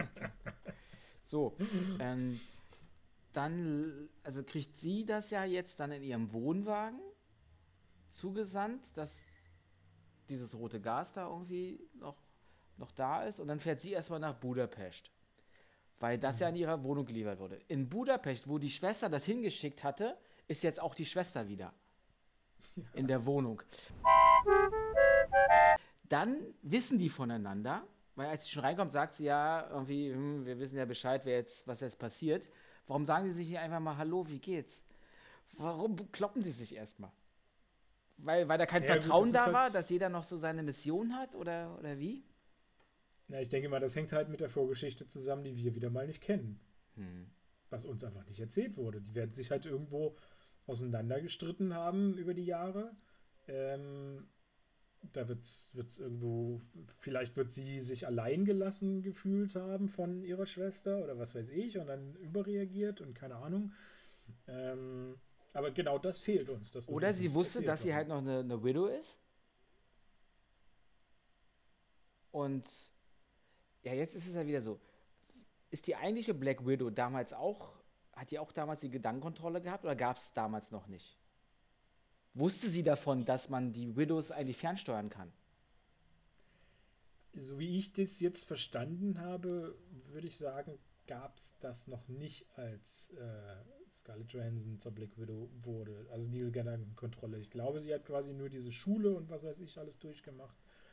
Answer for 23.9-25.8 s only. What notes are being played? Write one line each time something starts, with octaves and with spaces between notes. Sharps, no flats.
E5 G5 B5 C6
G4 G#4
A4
C5 C#5 E5
C#5 G5
D#5 F5 G5 A5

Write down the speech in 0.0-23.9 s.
So, ähm, dann, also kriegt sie das ja jetzt dann in ihrem Wohnwagen zugesandt, dass dieses rote Gas da irgendwie noch, noch da ist und dann fährt sie erstmal nach Budapest, weil das ja in ihrer Wohnung geliefert wurde. In Budapest, wo die Schwester das hingeschickt hatte, ist jetzt auch die Schwester wieder in der Wohnung.